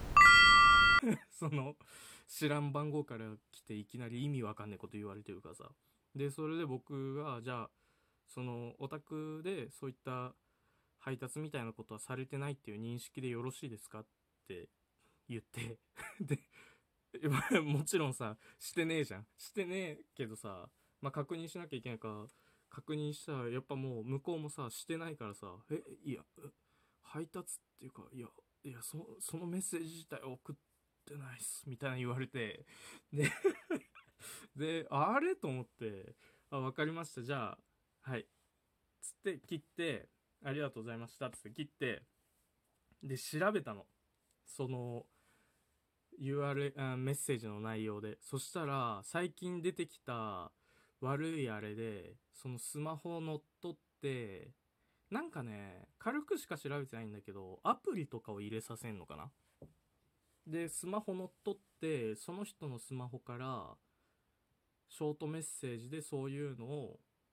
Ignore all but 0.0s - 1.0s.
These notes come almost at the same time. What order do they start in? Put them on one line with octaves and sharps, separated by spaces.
D6 B6 F6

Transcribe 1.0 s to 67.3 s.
その知らん番号から来ていきなり意味わかんねえこと言われてるからさ。でそれで僕がじゃあそのお宅でそういった配達みたいなことはされてないっていう認識でよろしいですかって言ってでもちろんさしてねえじゃんしてねえけどさまあ確認しなきゃいけないから確認したらやっぱもう向こうもさしてないからさえいや配達っていうかいやいやそそのメッセージ自体送ってないっすみたいな言われてでであれと思ってあ分かりましたじゃあはい。つって切って、ありがとうございました。つって切って、で、調べたの。その、URL、メッセージの内容で。そしたら、最近出てきた悪いあれで、そのスマホを乗っ取って、なんかね、軽くしか調べてないんだけど、アプリとかを入れさせんのかな？で、スマホ乗っ取って、その人のスマホから、ショートメッセージでそういうのを